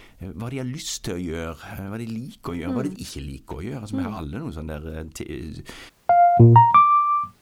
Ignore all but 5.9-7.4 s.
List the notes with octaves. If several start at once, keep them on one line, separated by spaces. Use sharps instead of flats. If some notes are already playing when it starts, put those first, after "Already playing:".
F5
A#2
A#5
D6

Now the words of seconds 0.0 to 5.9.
hva de har lyst til å gjøre, hva de liker å gjøre, hva de mm. ikke liker å gjøre. Altså, vi har mm. alle noen sånne der